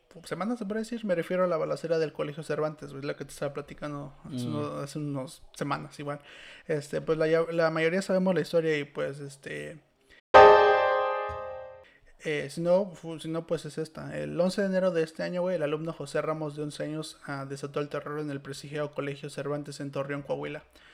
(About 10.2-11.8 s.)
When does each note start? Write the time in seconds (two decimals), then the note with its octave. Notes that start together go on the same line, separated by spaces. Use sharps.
10.34 G#4 C5 D5 D#5 G5 A5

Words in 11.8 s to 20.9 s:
Eh, si, no, si no, pues es esta. El 11 de enero de este año, güey, el alumno José Ramos de 11 años ah, desató el terror en el prestigiado Colegio Cervantes en Torreón, Coahuila.